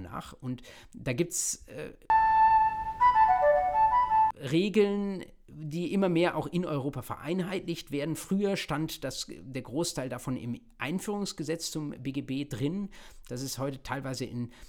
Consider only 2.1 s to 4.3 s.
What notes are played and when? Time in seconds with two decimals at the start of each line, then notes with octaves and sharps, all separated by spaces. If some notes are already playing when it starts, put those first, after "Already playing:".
Already playing: A5
3.01 B5
3.14 A5
3.28 F#5
3.42 D5
3.55 F#5
3.73 A5
3.91 B5
4.10 A5